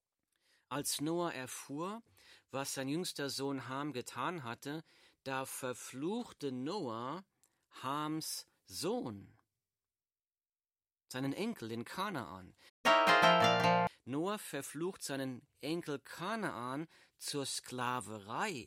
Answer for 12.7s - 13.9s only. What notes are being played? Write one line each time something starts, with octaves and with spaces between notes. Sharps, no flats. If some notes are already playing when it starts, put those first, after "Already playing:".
D#4 E4 G4 A#4 C#5 D#5
F4 G#4 C5 D#5 G5
F3 E4 G5 A#5
A#2 D5 F5
F3 G4